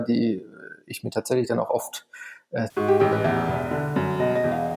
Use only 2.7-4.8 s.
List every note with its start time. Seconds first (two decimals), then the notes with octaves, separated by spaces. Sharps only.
2.77 G#2 F#4
2.88 G4
3.00 A1 G4
3.12 B4
3.24 E2 E5
3.48 E1
3.71 D3
3.96 F#2
4.19 B2 D#5
4.35 D#5
4.44 E2
4.52 F5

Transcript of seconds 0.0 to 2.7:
die ich mir tatsächlich dann auch oft äh,